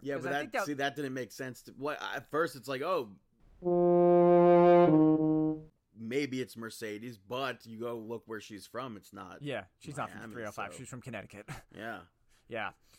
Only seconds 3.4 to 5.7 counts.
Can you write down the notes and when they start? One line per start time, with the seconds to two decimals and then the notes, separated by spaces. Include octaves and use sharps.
3.65 F3
4.88 D#3
5.19 D#3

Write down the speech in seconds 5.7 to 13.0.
maybe it's Mercedes, but you go look where she's from. It's not. yeah, she's not from Miami, 305. so- She's from Connecticut. Yeah. yeah.